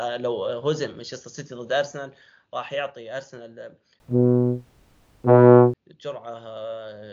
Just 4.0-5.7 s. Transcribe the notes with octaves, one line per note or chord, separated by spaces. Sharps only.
B2
B2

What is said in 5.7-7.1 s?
جرعة